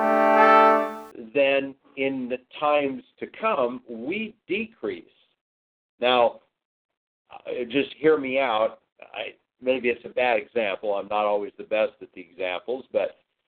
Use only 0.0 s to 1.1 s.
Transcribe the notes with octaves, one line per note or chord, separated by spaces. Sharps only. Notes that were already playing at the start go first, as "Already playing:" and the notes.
Already playing: A3 D4 G4
A4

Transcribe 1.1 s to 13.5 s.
then in the times to come, we decrease. Now, uh, just hear me out. I, maybe it's a bad example. I'm not always the best at the examples, but